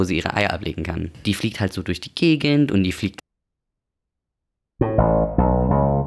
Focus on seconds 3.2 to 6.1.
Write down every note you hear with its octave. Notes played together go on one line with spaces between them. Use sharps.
A2
A1
B1
C#2